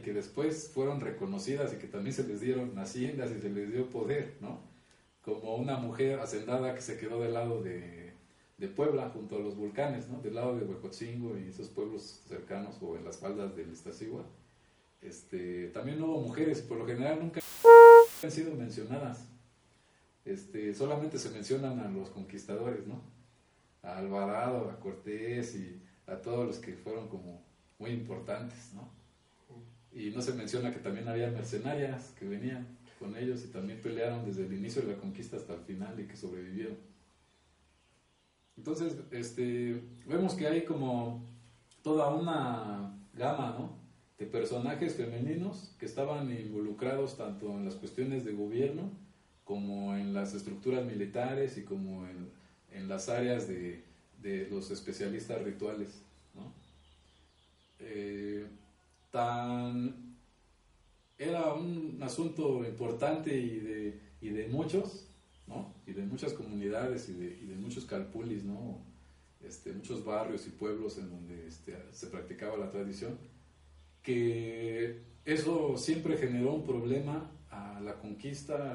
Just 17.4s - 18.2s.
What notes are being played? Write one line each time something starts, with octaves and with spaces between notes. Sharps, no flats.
A#4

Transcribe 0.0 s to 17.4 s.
que después fueron reconocidas y que también se les dieron haciendas y se les dio poder, ¿no? Como una mujer hacendada que se quedó del lado de, de Puebla, junto a los volcanes, ¿no? Del lado de Huecotzingo y esos pueblos cercanos o en las faldas del Iztaccíhuatl. Este, también hubo mujeres, por lo general nunca